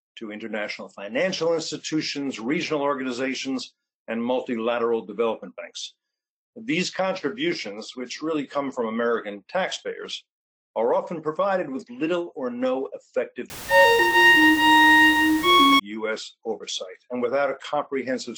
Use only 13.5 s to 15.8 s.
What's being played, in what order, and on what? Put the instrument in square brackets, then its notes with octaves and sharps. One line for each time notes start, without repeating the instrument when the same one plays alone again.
[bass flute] C#5 [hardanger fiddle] A#5
[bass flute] A#4
F4
[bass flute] F4 [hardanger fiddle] A#5
[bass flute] D#4
[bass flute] D#4 [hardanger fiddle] A#5
[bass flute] F4 [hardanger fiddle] C#6
[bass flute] C#4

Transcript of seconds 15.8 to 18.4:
U.S. oversight and without a comprehensive